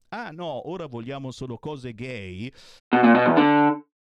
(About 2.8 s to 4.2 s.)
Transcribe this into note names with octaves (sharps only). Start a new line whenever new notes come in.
B2
A#2
B2
E2
D3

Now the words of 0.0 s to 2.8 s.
Ah no, ora vogliamo solo cose gay.